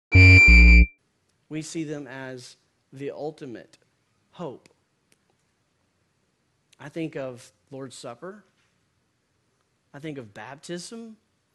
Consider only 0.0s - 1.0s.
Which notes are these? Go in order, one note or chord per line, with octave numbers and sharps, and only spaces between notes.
F#2 D7
A#1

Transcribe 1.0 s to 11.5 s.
we see them as the ultimate hope. I think of Lord's Supper, I think of baptism,